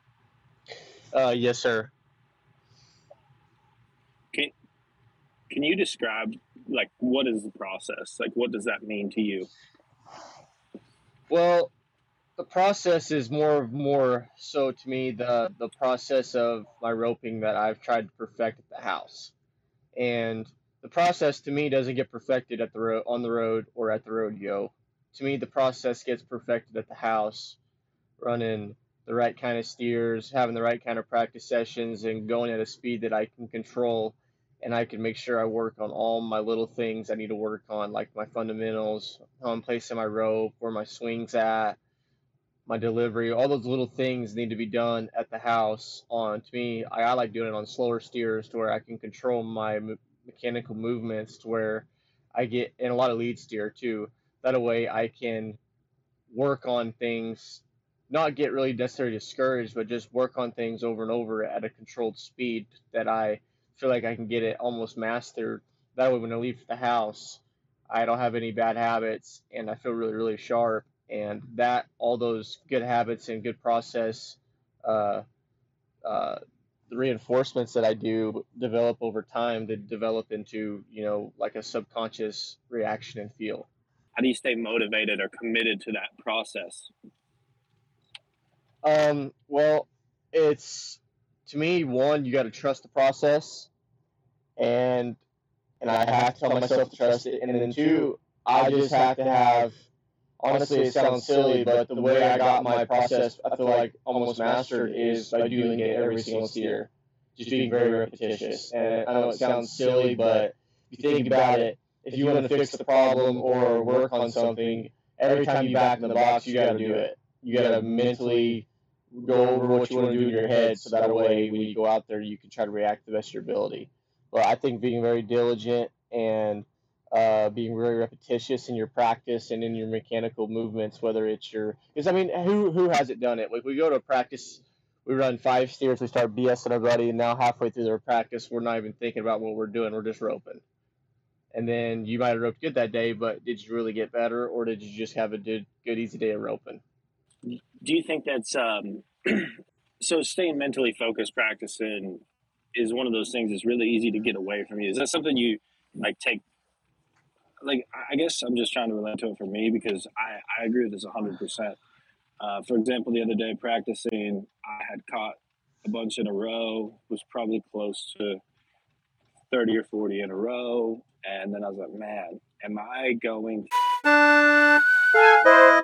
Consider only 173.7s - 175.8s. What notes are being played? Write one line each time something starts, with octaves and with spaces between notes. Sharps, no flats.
B5
D4 A5 F#6
A4 F5 G#5
E4 C5 D#5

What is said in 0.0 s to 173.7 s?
Uh, yes, sir. Can Can you describe like what is the process? Like, what does that mean to you? Well, the process is more more so to me the the process of my roping that I've tried to perfect at the house, and the process to me doesn't get perfected at the road on the road or at the rodeo. To me, the process gets perfected at the house, running the right kind of steers, having the right kind of practice sessions, and going at a speed that I can control, and I can make sure I work on all my little things I need to work on, like my fundamentals, how I'm placing my rope, where my swing's at, my delivery, all those little things need to be done at the house. On to me, I, I like doing it on slower steers to where I can control my me- mechanical movements to where I get in a lot of lead steer too. That way I can work on things, not get really necessarily discouraged, but just work on things over and over at a controlled speed that I feel like I can get it almost mastered. That way, when I leave the house, I don't have any bad habits and I feel really, really sharp and that all those good habits and good process uh, uh, the reinforcements that I do develop over time to develop into you know like a subconscious reaction and feel. How do you stay motivated or committed to that process? Um, well, it's to me one you got to trust the process, and and I have to tell myself to trust it, and then two I just have to have honestly, it sounds silly, but the way I got my process, I feel like almost mastered is by doing it every single year, just being very repetitious. And I know it sounds silly, but if you think about it, if you want to fix the problem or work on something, every time you back in the box, you got to do it. You got to mentally go over what you want to do in your head, so that way when you go out there, you can try to react to the best of your ability. But I think being very diligent and uh, being really repetitious in your practice and in your mechanical movements, whether it's your because I mean, who who hasn't done it? Like we go to a practice, we run five steers, we start BSing buddy, and now halfway through their practice, we're not even thinking about what we're doing. We're just roping. And then you might have roped good that day, but did you really get better, or did you just have a good, good easy day of roping? Do you think that's um, so? Staying mentally focused, practicing is one of those things that's really easy to get away from you. Is that something you like take like I guess I'm just trying to relate to it for me because I, I agree with this 100. Uh, percent For example, the other day practicing, I had caught a bunch in a row, was probably close to 30 or 40 in a row, and then I was like, man, am I going